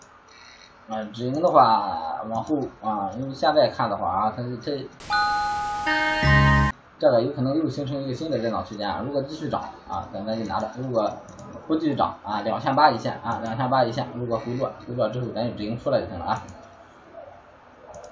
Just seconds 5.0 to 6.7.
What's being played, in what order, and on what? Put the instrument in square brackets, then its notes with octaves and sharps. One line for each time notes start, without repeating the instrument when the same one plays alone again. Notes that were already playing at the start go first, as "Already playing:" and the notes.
[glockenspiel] G#5 D#6 F#6
[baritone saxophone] D#4 [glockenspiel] G6 A6
[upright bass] C#2 [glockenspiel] C6 A#6 B6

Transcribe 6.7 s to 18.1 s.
这个有可能又形成一个新的震荡区间啊，如果继续涨啊，咱咱就拿着，如果不继续涨啊，两千八一线啊，两千八一线，如果回落，回落之后咱就止盈出来就行了啊。